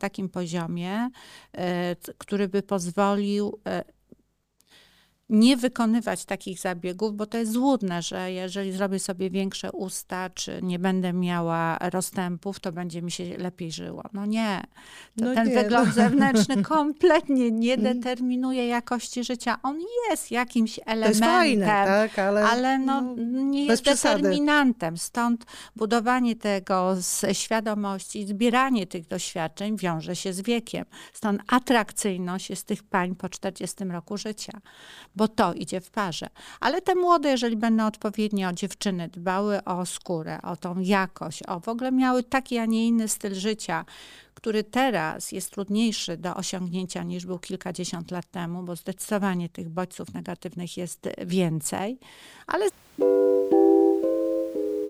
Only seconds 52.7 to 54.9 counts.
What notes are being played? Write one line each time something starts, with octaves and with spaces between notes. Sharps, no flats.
D4 G4 B4 E5
E4 G4 B4 D5 G5
E4 A4 C5 D#5
D#4 G#4 B4